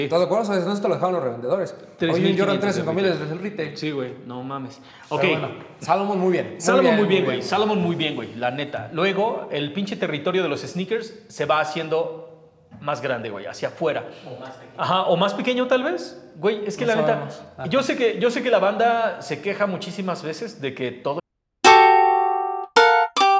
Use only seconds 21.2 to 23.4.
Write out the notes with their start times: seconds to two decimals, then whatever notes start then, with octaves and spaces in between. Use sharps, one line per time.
21.64 F#4 G4 A4 C#6
22.76 A4 A#4 F5 F#5
23.17 G4 D6